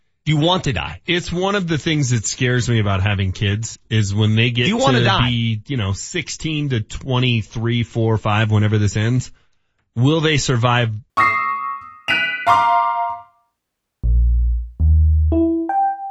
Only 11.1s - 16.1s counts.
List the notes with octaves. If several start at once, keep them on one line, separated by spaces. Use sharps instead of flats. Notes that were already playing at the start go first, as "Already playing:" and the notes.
C#6 D#6 E6 A#6 C7
F#6 B6 D7 D#7 F7
F5 A#5 C6 D6
A#1
D#2
E4
G5